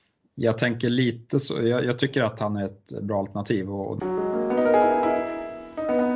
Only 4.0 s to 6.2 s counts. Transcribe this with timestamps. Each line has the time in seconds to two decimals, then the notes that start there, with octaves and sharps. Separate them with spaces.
4.02 F#3
4.17 G#3
4.33 A#3
4.50 B3
4.57 D#4
4.65 A#4
4.74 G#4
4.82 E4
4.92 D#4
5.03 E4
5.77 D#4
5.89 B3
5.99 B3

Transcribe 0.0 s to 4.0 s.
jag tänker lite så, jag, jag, tycker att han är ett bra alternativ och, och